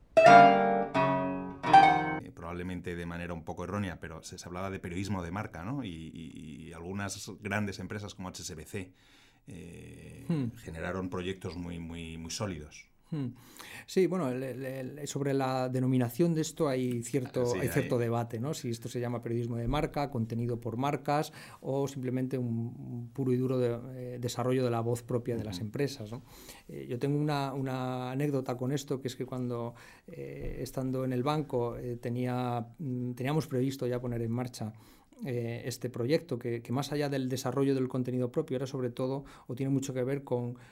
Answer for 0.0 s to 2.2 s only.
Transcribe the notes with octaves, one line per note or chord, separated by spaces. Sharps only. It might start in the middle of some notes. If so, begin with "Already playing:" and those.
E5
D3 G3 A#3 C#4 F5
F#2 C#3
F2 C3 D#3
G5
F#5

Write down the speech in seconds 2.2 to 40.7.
Eh, probablemente de manera un poco errónea, pero se, hablaba de periodismo de marca, ¿no? Y, algunas grandes empresas como HSBC eh, hmm. generaron proyectos muy, muy, muy sólidos. Hmm. Sí, bueno, sobre la denominación de esto hay cierto, hay cierto debate, ¿no? Si esto se llama periodismo de marca, contenido por marcas o simplemente un, puro y duro de, eh, desarrollo de la voz propia de las empresas. Eh, yo tengo una, anécdota con esto, que es que cuando eh, estando en el banco tenía, mm, teníamos previsto ya poner en marcha eh, este proyecto, que, más allá del desarrollo del contenido propio, era sobre todo, o tiene mucho que ver con,